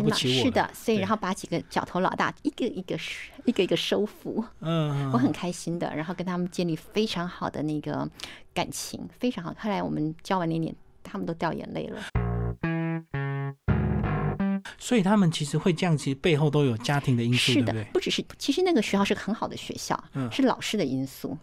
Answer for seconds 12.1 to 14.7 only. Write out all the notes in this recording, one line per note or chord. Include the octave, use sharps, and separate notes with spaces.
A#1
E3
C#3
D2 G#2 B2 E3
G1 G#2 D#3
G3